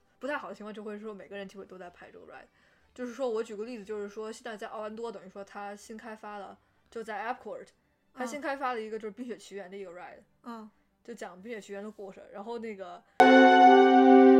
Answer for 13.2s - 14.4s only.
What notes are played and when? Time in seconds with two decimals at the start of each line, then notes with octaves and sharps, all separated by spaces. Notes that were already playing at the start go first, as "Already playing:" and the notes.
Already playing: C4 F#4 A4 F#5
13.64 C4 G4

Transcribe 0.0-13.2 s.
不太好的情况就会说每个人机会都在排这个 ride，就是说我举个例子，就是说现在在奥兰多，等于说它新开发了，就在 Epcot，它新开发了一个就是冰雪奇缘的一个 ride，嗯，就讲冰雪奇缘的故事，然后那个